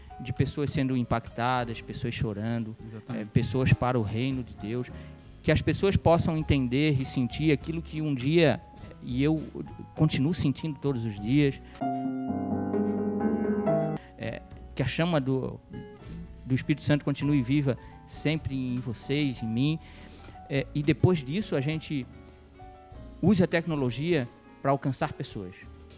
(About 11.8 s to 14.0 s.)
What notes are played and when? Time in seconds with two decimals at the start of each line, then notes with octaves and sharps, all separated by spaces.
11.81 C3 F5
12.05 C3
12.28 G1
12.51 G1
12.73 G#3
12.98 G#3
13.20 D2
13.44 G#3
13.66 D#3 E5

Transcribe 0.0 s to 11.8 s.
de pessoas sendo impactadas, pessoas chorando, é, pessoas para o reino de Deus, que as pessoas possam entender e sentir aquilo que um dia e eu continuo sentindo todos os dias,